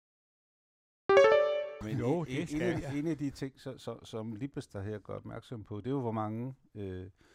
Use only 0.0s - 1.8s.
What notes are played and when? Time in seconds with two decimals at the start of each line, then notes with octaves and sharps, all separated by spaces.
1.09 G4
1.17 C#5
1.24 A4
1.32 D5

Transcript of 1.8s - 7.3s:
Men jo, det skal en, en, en af de ting, så, så, som Libester her gør opmærksom på, det er jo, hvor mange øh,